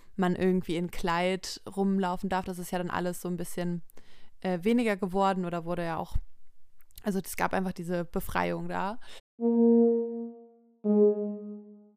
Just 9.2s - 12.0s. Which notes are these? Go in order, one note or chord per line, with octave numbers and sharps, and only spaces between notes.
A#3
G#3